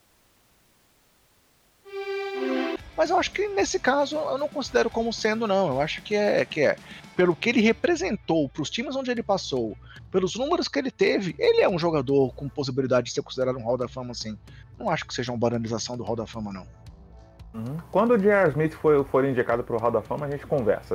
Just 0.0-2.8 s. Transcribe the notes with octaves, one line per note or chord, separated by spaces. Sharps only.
G4 G5
C4 E4 F#4 G4 C5